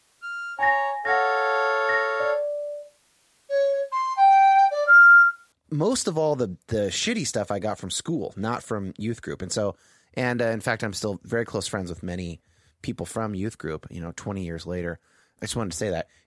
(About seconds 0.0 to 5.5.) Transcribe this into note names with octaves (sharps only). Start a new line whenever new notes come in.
F6
C#5 G#5 A#5 A#6
A4 C#5 F5 F#5 A#6
A#6
D5
C#5
C6
G5
D5
F6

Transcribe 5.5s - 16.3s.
most of all the the shitty stuff I got from school, not from youth group. And so, and uh, in fact, I'm still very close friends with many people from youth group. You know, 20 years later, I just wanted to say that.